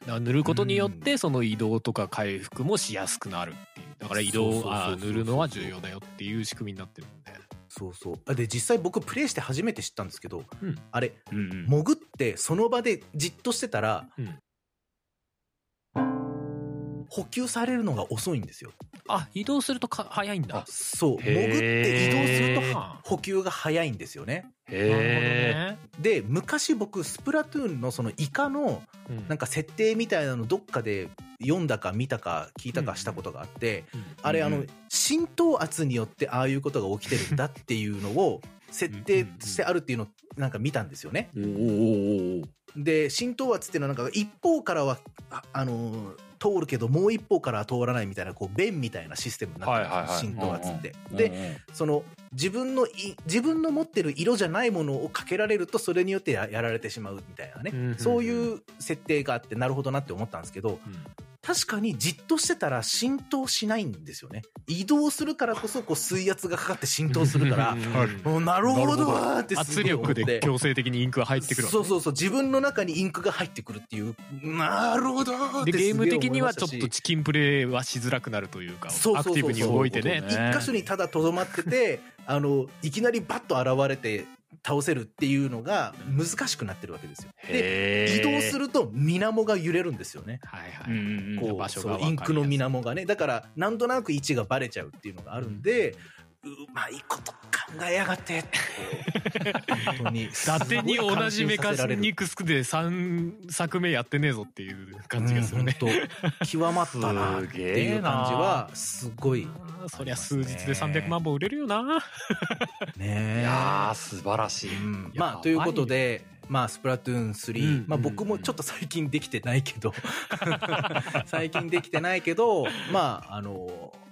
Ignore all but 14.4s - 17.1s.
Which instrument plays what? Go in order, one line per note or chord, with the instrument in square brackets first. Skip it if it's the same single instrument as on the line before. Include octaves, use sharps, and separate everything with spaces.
[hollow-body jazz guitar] B1 D3 C4 F5 B5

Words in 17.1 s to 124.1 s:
補給されるのが遅いんですよ。あ、移動するとか早いんだ。そう。潜って移動するへとー補給が早いんですよね。へえ。なるで、昔僕、スプラトゥーンのそのイカの、なんか設定みたいなのどっかで読んだか見たか聞いたかしたことがあって、うんあれあのうん、浸透圧によってああいうことが起きてるんだっていうのを設定してあるっていうのをなんか見たんですよね。で、浸透圧っていうのはなんか一方からは、あ、あのー、通るけどもう一方からは通らないみたいな、こう、弁みたいなシステムになってるんです浸透圧って。うんで、うんその、自分のい、自分の持ってる色じゃないものをかけられると、それによってややられてしまうみたいなね。そういう設定があって、なるほどなって思ったんですけど、うん確かにじっとしてたら浸透しないんですよね。移動するからこそ、こう、水圧がかかって浸透するから、なるほどーってす圧力で強制的にインクが入ってくるそうそうそう、自分の中にインクが入ってくるっていう、なるほどーっで、てゲーム的にはちょっとチキンプレイはしづらくなるというか、そうそうそうそう。アクティブに動いてね。一箇所にただとどまってて、あの、いきなりバッと現れて倒せるっていうのが難しくなってるわけですよ。で、移動すると水面が揺れるんですよね。はいはい。こう、場所がインクの水面がね。だから、なんとなく位置がバレちゃうっていうのがあるんで、うまいこと考えやがって。本当に。伊達に同じメカニクスで3作目やってねえぞっていう感じがするね。うん本当極まったなっていう感じは、すごい。そりゃ数日で300万本売れるよな。ねいやー、素晴らしい。うんまあ、ということで、まあ、スプラトゥーン3、うんまあ僕もちょっと最近できてないけど、最近できてないけど、まあ、あの、